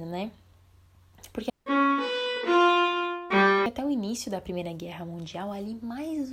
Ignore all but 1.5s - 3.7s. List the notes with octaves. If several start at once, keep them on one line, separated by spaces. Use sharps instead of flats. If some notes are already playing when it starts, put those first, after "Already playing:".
C#4
B4
F4
G3